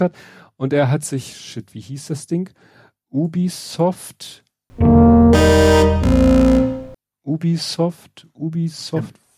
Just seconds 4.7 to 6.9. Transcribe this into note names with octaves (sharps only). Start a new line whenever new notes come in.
E1 D3 A#3
G3 D#4 A#4
A#1 C4